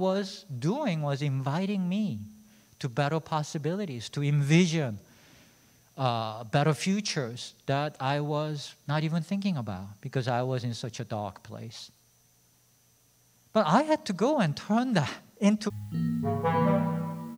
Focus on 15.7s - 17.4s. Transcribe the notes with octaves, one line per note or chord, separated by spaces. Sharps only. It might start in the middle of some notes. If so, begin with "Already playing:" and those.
Already playing: G#2
E3 A#3
G#2 C#3
E3
E3 A#3
G3